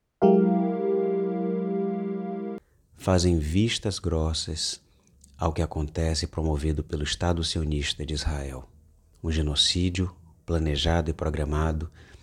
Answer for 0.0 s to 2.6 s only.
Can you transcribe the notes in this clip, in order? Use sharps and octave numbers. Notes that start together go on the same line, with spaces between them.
F#3 G#3 E4 G4 A#4 F5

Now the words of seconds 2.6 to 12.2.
fazem vistas grossas ao que acontece promovido pelo Estado sionista de Israel. Um genocídio planejado e programado